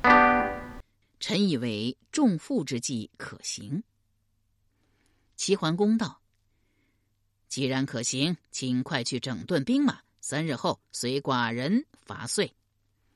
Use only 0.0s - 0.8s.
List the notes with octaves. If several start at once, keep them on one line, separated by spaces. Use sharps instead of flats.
B3 D4 G4